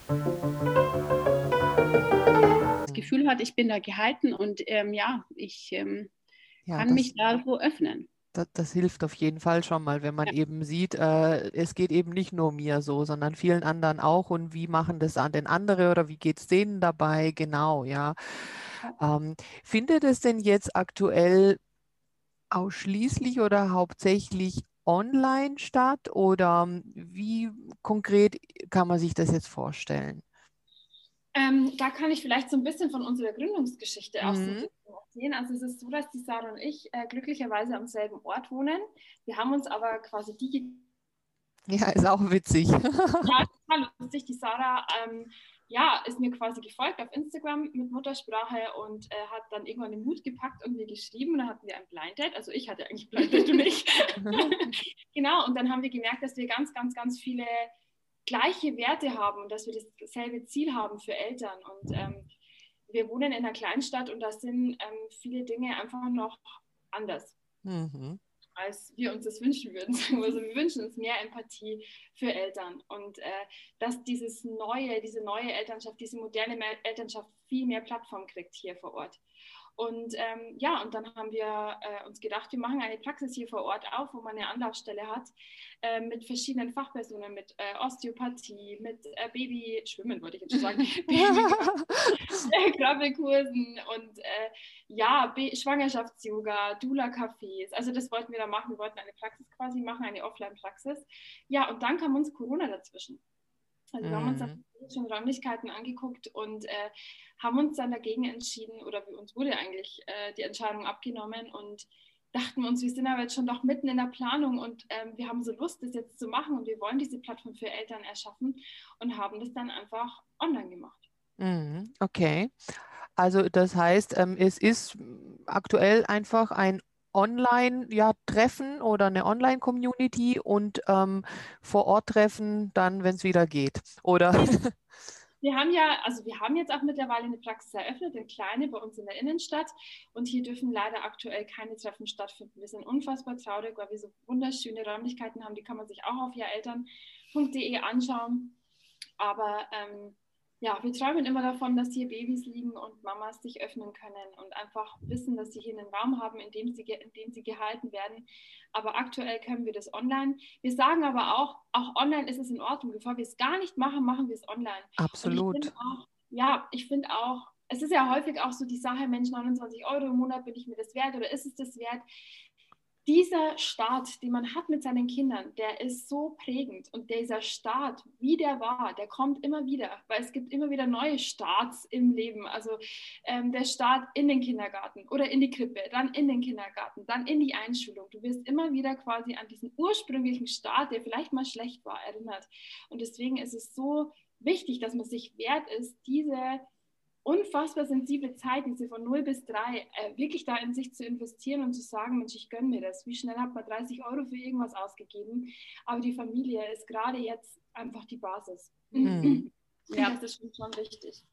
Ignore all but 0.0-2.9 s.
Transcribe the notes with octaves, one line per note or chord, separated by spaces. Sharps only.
D3
F3
D3
D3
B4
D2 C5
D2
D2 C5
C#3 C#5
D2
B4
D2
D#3 A#4
F1 A#4
F1 G4
D#3 A#4
A4
D#2 G#4
A4
F1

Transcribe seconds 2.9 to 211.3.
das Gefühl hat, ich bin da gehalten und ähm, ja, ich ähm, ja, kann mich da so öffnen das, das, hilft auf jeden Fall schon mal, wenn man ja. eben sieht, äh, es geht eben nicht nur mir so, sondern vielen anderen auch und wie machen das an den anderen oder wie geht es denen dabei, genau, ja. Ähm, findet es denn jetzt aktuell ausschließlich oder hauptsächlich online statt oder wie konkret kann man sich das jetzt vorstellen? Ähm, da kann ich vielleicht so ein bisschen von unserer Gründungsgeschichte auch mhm. so erzählen. Also es ist so, dass die Sarah und ich äh, glücklicherweise am selben Ort wohnen. Wir haben uns aber quasi die... Ja, ist auch witzig. ja, total lustig. Die Sarah ähm, ja, ist mir quasi gefolgt auf Instagram mit Muttersprache und äh, hat dann irgendwann den Mut gepackt und mir geschrieben. Und dann hatten wir ein Blind Date. Also ich hatte eigentlich Blind Date und ich. genau, und dann haben wir gemerkt, dass wir ganz, ganz, ganz viele gleiche Werte haben und dass wir dasselbe Ziel haben für Eltern. Und ähm, wir wohnen in einer Kleinstadt und da sind ähm, viele Dinge einfach noch anders. Mhm als wir uns das wünschen würden. Also wir wünschen uns mehr Empathie für Eltern und äh, dass dieses neue, diese neue Elternschaft, diese moderne Elternschaft viel mehr Plattform kriegt hier vor Ort. Und ähm, ja, und dann haben wir äh, uns gedacht, wir machen eine Praxis hier vor Ort auf, wo man eine Anlaufstelle hat, äh, mit verschiedenen Fachpersonen, mit äh, Osteopathie, mit äh, Babyschwimmen, würde ich jetzt schon sagen, Krabbelkursen und äh, ja, Schwangerschafts-Yoga, Dula-Cafés. Also das wollten wir da machen. Wir wollten eine Praxis quasi machen, eine Offline-Praxis. Ja, und dann kam uns Corona dazwischen. Also wir haben uns dann mhm. schon Räumlichkeiten angeguckt und äh, haben uns dann dagegen entschieden, oder uns wurde eigentlich äh, die Entscheidung abgenommen und dachten uns, wir sind aber jetzt schon doch mitten in der Planung und ähm, wir haben so Lust, das jetzt zu machen und wir wollen diese Plattform für Eltern erschaffen und haben das dann einfach online gemacht. Mhm, okay. Also das heißt, ähm, es ist aktuell einfach ein Online-Treffen oder eine Online-Community und ähm, vor Ort Treffen dann, wenn es wieder geht. Oder? Wir haben ja, also wir haben jetzt auch mittlerweile eine Praxis eröffnet, eine kleine bei uns in der Innenstadt. Und hier dürfen leider aktuell keine Treffen stattfinden. Wir sind unfassbar traurig, weil wir so wunderschöne Räumlichkeiten haben. Die kann man sich auch auf jahreltern.de anschauen. Aber ähm, ja, wir träumen immer davon, dass hier Babys liegen und Mamas sich öffnen können und einfach wissen, dass sie hier einen Raum haben, in dem sie, in dem sie gehalten werden. Aber aktuell können wir das online. Wir sagen aber auch, auch online ist es in Ordnung. Bevor wir es gar nicht machen, machen wir es online. Absolut. Ich auch, ja, ich finde auch, es ist ja häufig auch so die Sache, Mensch, 29 Euro im Monat, bin ich mir das wert oder ist es das wert? Dieser Start, den man hat mit seinen Kindern, der ist so prägend. Und dieser Start, wie der war, der kommt immer wieder, weil es gibt immer wieder neue Starts im Leben. Also ähm, der Start in den Kindergarten oder in die Krippe, dann in den Kindergarten, dann in die Einschulung. Du wirst immer wieder quasi an diesen ursprünglichen Start, der vielleicht mal schlecht war, erinnert. Und deswegen ist es so wichtig, dass man sich wert ist, diese unfassbar sensible Zeit, diese von 0 bis 3, äh, wirklich da in sich zu investieren und zu sagen, Mensch, ich gönne mir das. Wie schnell hat man 30 Euro für irgendwas ausgegeben? Aber die Familie ist gerade jetzt einfach die Basis. Mhm. Ja, das ist schon wichtig.